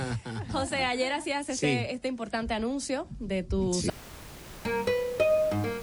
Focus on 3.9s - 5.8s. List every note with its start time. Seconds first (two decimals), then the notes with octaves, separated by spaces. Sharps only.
4.65 A#3
4.87 B4
5.20 D#5
5.51 G#2
5.64 A#3